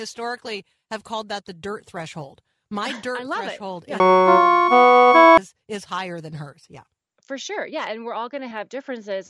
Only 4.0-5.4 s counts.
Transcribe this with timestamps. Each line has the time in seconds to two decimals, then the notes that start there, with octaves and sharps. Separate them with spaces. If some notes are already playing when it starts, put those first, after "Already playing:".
Already playing: F#3 C#6
4.27 F4
4.71 B3
5.14 E4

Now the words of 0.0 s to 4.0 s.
historically have called that the dirt threshold. My dirt threshold yeah.